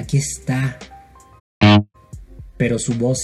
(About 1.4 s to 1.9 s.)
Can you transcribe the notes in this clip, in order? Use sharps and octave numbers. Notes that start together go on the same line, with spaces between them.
G#2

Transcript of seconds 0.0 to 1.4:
aquí está.